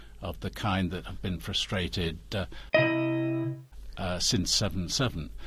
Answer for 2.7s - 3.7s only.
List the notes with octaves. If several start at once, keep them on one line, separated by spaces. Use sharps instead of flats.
C3 E4 D#5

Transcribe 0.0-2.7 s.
of the kind that have been frustrated uh,